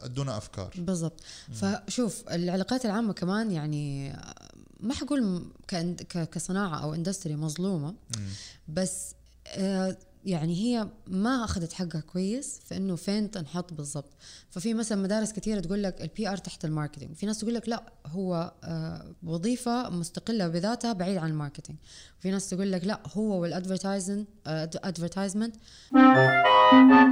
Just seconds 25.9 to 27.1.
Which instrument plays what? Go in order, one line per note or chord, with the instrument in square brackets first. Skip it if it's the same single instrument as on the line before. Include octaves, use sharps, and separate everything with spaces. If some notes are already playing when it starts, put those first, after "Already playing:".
[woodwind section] C4 [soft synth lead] D4
[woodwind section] C3 [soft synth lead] A6
[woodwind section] F5
[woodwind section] G#2 D#5 B5 [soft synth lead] C#6
[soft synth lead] C4
[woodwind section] C#3 B3 A5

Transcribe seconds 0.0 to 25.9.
أدونا أفكار. بالضبط. فشوف العلاقات العامة كمان يعني ما حقول م- كإن- ك- كصناعة أو industry مظلومة. بس آه، يعني هي ما أخذت حقها كويس في إنه فين تنحط بالضبط. ففي مثلا مدارس كثيرة تقول لك ال PR تحت ال marketing. في ناس تقول لك لا هو آه، وظيفة مستقلة بذاتها بعيد عن ال marketing. في ناس تقول لك لا هو وال advertising advertisement